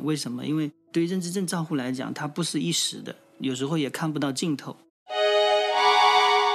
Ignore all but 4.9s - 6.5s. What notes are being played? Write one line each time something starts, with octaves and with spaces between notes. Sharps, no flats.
G#4 D#5 F#5
G#4 F#5 A#5 B5 C#6 D6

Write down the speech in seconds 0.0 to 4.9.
为什么？因为对于认知症照护来讲，它不是一时的。有时候也看不到尽头。